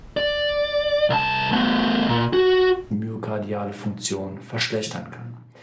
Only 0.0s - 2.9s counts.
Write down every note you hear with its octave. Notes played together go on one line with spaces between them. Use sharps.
D5
C2 A5
A3 B3
A#2
F#4